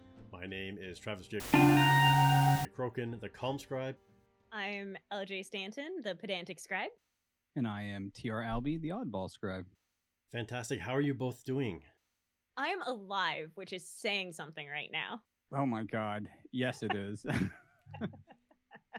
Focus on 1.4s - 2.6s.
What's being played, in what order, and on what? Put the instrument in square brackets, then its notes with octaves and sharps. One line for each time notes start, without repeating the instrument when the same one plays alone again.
[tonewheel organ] C#3 F#5 G5 [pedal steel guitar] D4 F4
[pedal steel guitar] A#5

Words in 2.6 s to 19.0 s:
Crokin, the Calm Scribe. I'm LJ Stanton, the pedantic scribe. And I am TR Albie, the oddball scribe. Fantastic. How are you both doing? I'm alive, which is saying something right now. Oh my god. Yes, it is.